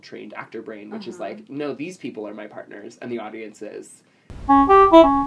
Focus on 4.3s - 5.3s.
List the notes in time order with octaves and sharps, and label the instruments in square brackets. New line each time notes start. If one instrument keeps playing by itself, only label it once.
[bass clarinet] C#4
G4
E4
C#4